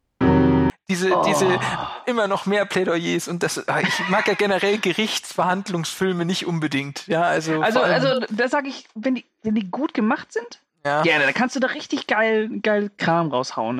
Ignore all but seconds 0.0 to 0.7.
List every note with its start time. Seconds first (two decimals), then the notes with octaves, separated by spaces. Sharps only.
0.21 F2 C3 D#3 F#3